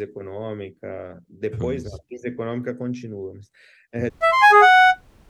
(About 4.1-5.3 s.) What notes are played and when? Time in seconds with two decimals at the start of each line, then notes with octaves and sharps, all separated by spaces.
4.22 E5
4.32 C6
4.42 G#5
4.52 G#4
4.62 F#5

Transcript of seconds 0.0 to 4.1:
econômica, depois da crise econômica continua, mas é,